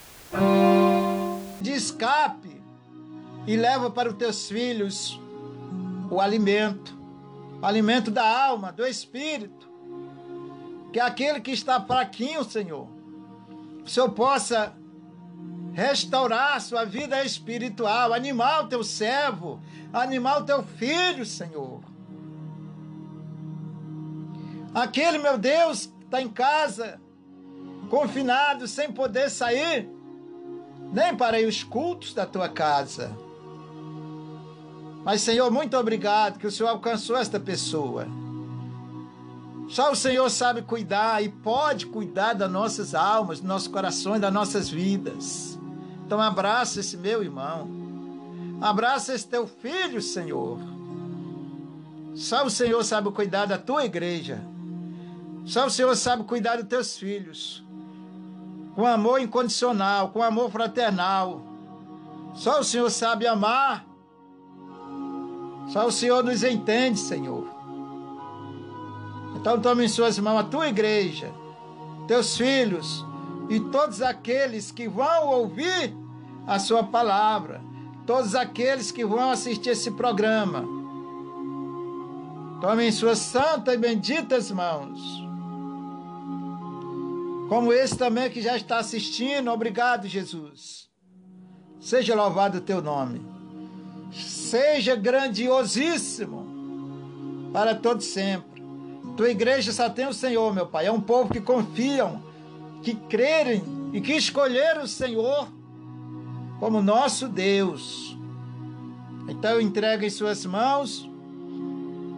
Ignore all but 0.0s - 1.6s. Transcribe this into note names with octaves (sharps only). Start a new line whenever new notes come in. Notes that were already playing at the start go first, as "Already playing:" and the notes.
G3 F4